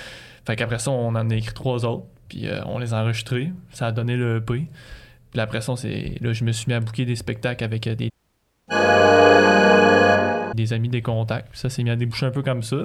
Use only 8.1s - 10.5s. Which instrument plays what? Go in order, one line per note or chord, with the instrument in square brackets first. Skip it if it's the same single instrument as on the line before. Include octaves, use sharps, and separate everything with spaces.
[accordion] G2 F3 G#3 A#3 G#5 F#6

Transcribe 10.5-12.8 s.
des amis, des contacts. Puis ça s'est mis à déboucher un peu comme ça.